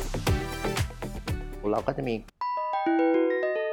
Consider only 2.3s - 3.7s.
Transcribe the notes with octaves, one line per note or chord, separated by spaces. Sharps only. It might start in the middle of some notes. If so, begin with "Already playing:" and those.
B5
D#5
G5
E4
B4
F#4
A#6
D#5
A4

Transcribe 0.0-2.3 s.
เราก็จะมี